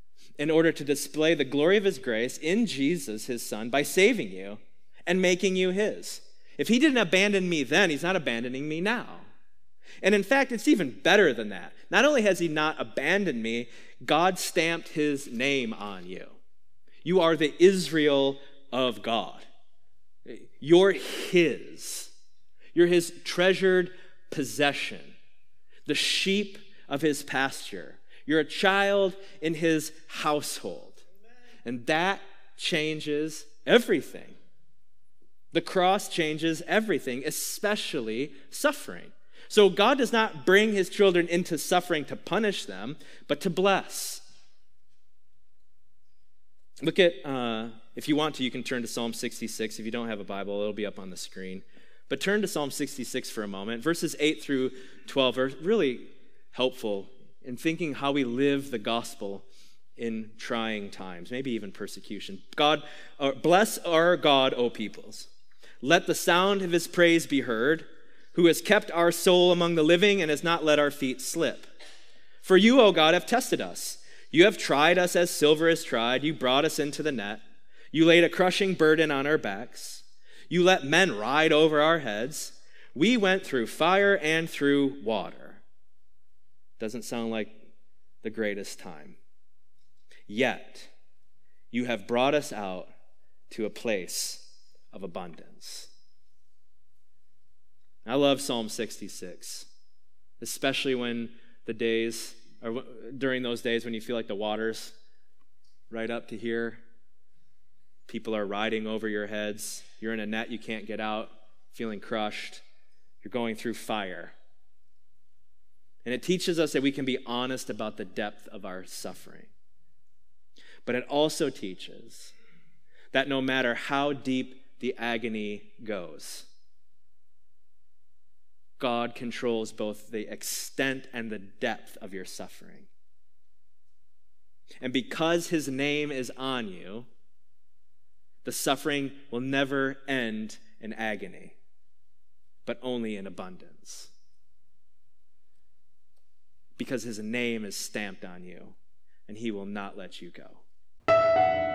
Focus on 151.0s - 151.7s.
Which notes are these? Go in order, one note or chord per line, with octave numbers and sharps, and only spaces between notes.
E5
F#5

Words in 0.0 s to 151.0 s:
in order to display the glory of his grace in Jesus, his son, by saving you and making you his. If he didn't abandon me then, he's not abandoning me now. And in fact, it's even better than that. Not only has he not abandoned me, God stamped his name on you. You are the Israel of God. You're his. You're his treasured possession, the sheep of his pasture. You're a child in his household. And that changes everything. The cross changes everything, especially suffering. So God does not bring his children into suffering to punish them, but to bless. Look at, uh, if you want to, you can turn to Psalm 66. If you don't have a Bible, it'll be up on the screen. But turn to Psalm 66 for a moment. Verses 8 through 12 are really helpful in thinking how we live the gospel in trying times, maybe even persecution. God, uh, bless our God, O peoples. Let the sound of his praise be heard, who has kept our soul among the living and has not let our feet slip. For you, O God, have tested us. You have tried us as silver is tried. You brought us into the net. You laid a crushing burden on our backs. You let men ride over our heads. We went through fire and through water. Doesn't sound like the greatest time. Yet, you have brought us out to a place of abundance. I love Psalm 66, especially when the days, or during those days when you feel like the water's right up to here. People are riding over your heads. You're in a net you can't get out, feeling crushed. You're going through fire. And it teaches us that we can be honest about the depth of our suffering. But it also teaches that no matter how deep the agony goes, God controls both the extent and the depth of your suffering. And because his name is on you, the suffering will never end in agony, but only in abundance. Because his name is stamped on you, and he will not let you go.